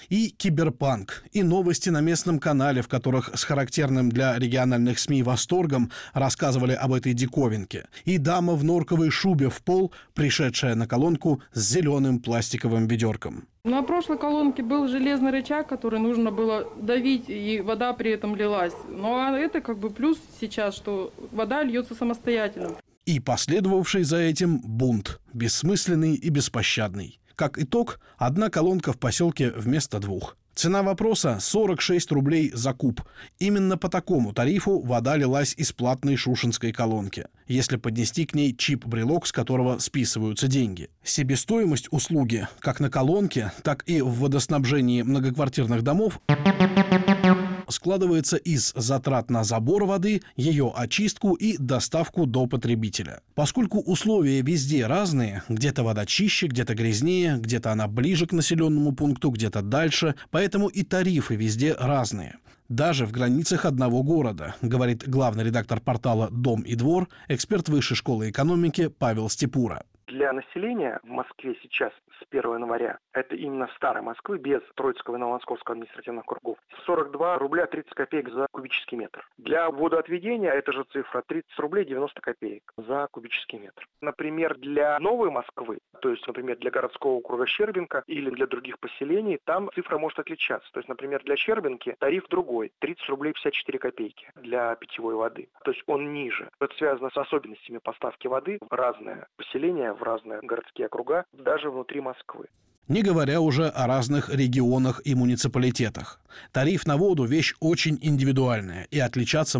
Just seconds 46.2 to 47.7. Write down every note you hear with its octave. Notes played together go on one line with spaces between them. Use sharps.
D3
G3
F#3
G3
F#3
G3
F#3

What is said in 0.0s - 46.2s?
И киберпанк, и новости на местном канале, в которых с характерным для региональных СМИ восторгом рассказывали об этой диковинке. И дама в норковой шубе в пол, пришедшая на колонку с зеленым пластиковым ведерком. На прошлой колонке был железный рычаг, который нужно было давить, и вода при этом лилась. Ну а это как бы плюс сейчас, что вода льется самостоятельно и последовавший за этим бунт, бессмысленный и беспощадный. Как итог, одна колонка в поселке вместо двух– Цена вопроса– 46 рублей за куб. Именно по такому тарифу вода лилась из платной шушинской колонки, если поднести к ней чип-брелок, с которого списываются деньги. Себестоимость услуги как на колонке, так и в водоснабжении многоквартирных домов